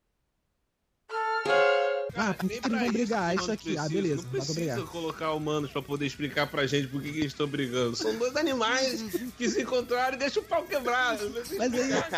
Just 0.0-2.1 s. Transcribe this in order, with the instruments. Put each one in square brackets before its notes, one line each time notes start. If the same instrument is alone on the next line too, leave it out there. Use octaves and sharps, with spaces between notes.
[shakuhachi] A4 [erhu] F6
[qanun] G#4 F#5 [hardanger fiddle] C5 C#5 [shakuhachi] F5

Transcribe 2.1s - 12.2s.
Ah, por que, Nem que eles vão brigar? Ah, isso aqui. Ah, precisam. beleza, Não precisa colocar humanos pra poder explicar pra gente por que, que eles estão brigando. São dois animais que se encontraram e deixam o pau quebrado. Mas aí,